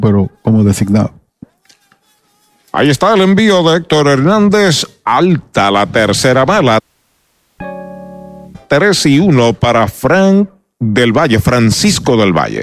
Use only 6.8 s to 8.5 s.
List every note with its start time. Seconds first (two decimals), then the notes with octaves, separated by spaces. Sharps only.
7.60 D2 F#3 C#4 C#5 D5 G#5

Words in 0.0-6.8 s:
pero como designado. Ahí está el envío de Héctor Hernández. Alta la tercera bala.